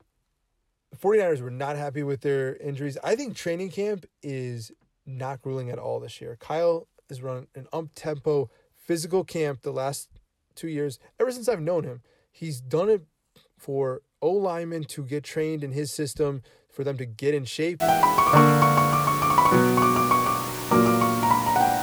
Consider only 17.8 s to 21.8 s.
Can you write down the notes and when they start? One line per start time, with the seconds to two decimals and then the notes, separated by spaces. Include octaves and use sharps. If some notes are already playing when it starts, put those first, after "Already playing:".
Already playing: E3 E5 F#5
17.88 G5
18.03 B5
18.18 C#6
18.27 D6
18.33 D3 A#3 C#6
18.62 C#6
18.77 C#6
18.93 D6
19.07 C#6
19.22 D6
19.30 C#6
19.38 B5
19.45 C#6
19.51 B2 F#3 B3
19.77 C#6
19.82 D6
19.96 D6
20.11 C#6
20.26 D6
20.71 A#2 F#3 A#3 D6
20.86 D6
21.01 C#6
21.23 A#5
21.31 B5
21.46 A#5
21.56 F#5
21.61 G5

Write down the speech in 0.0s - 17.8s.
The 49ers were not happy with their injuries. I think training camp is not grueling at all this year. Kyle has run an up tempo physical camp the last two years, ever since I've known him. He's done it for O linemen to get trained in his system, for them to get in shape